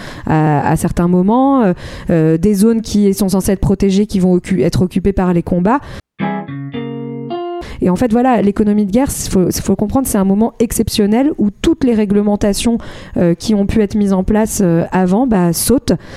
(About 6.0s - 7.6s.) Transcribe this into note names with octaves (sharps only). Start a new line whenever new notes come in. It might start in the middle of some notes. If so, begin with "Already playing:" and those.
E3 G3 C4 D4 E4 G#4
C#3
C#3 A#3
F4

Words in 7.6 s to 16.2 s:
Et en fait, voilà, l'économie de guerre, il faut, faut, comprendre, c'est un moment exceptionnel où toutes les réglementations qui ont pu être mises en place avant bah, sautent.